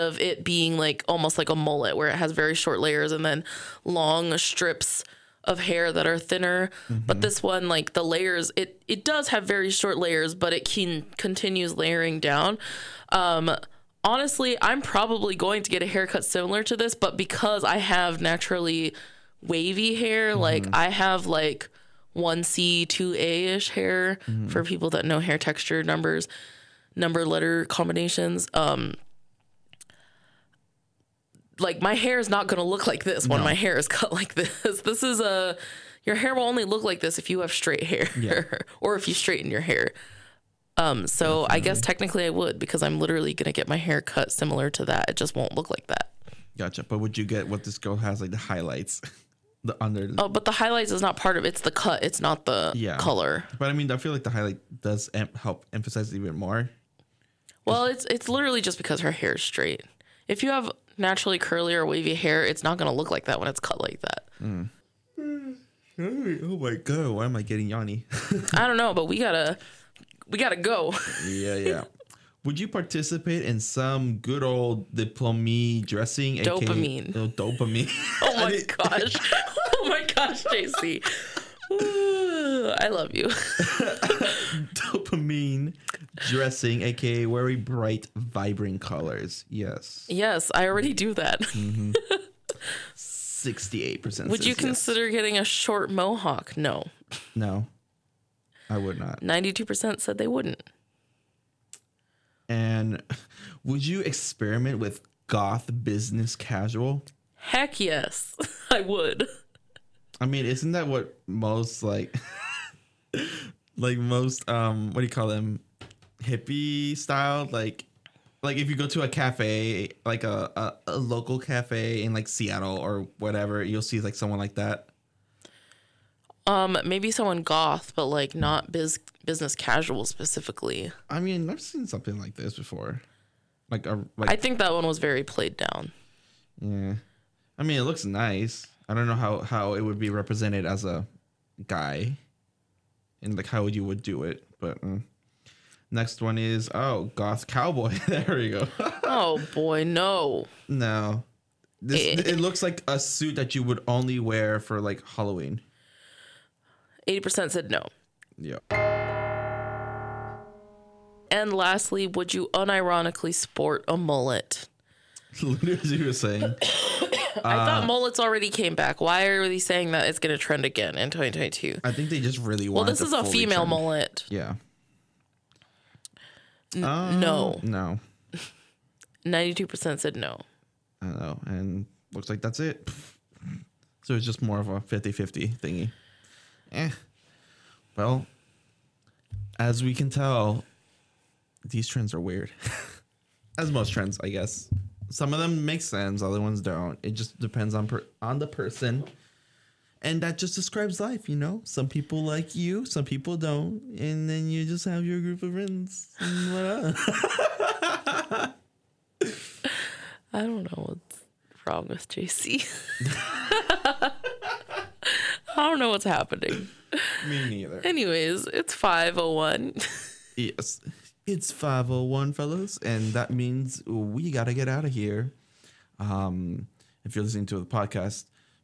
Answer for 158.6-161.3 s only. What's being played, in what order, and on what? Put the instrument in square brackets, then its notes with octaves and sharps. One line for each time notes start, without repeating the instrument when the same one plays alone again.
[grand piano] D1 C7 [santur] G#3
[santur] B5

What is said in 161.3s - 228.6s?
And lastly, would you unironically sport a mullet? literally as you were saying. I Uh, thought mullets already came back. Why are they saying that it's going to trend again in 2022? I think they just really want. Well, this is a female mullet. Yeah. N- Um, no. No. 92% said no. I don't know. And looks like that's it. So it's just more of a 50 50 thingy. Eh. Well, as we can tell, these trends are weird. as most trends, I guess. Some of them make sense, other ones don't. It just depends on per- on the person. And that just describes life, you know? Some people like you, some people don't. And then you just have your group of friends. I don't know what's wrong with JC. I don't know what's happening. Me neither. Anyways, it's 501. Yes. It's 501, fellas, and that means we got to get out of here. Um, if you're listening to the podcast,